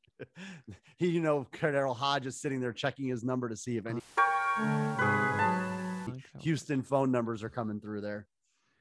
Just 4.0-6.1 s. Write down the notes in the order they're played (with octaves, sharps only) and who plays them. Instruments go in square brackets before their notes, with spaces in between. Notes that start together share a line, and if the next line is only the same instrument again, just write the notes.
[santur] A#4 C#5 G5
[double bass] D3 A3
[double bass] G#2 C3 [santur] G#4 B4
[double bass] F#3 [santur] A5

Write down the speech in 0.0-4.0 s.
He, you know, KhaDarel Hodge is sitting there checking his number to see if any